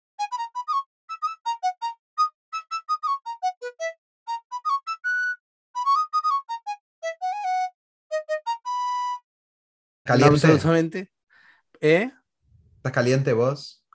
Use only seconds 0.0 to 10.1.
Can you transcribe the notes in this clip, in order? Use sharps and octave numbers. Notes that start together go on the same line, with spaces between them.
G#5
B5
A#5
B5
D#6
C#6
E6
D#6
E6
A#5
F#5
A#5
D#6
E6
E6
D#6
D#6
C#6
A#5
F#5
B4
E5
A#5
B5
D#6
C#6
E6
F#6
B5
C#6
D#6
D#6
D#6
C#6
A#5
G#5
E5
F#5
G#5
F#5
D#5
D#5
A#5
B5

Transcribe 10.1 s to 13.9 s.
no caliente? absolutamente. ¿Eh? ¿Estás caliente vos?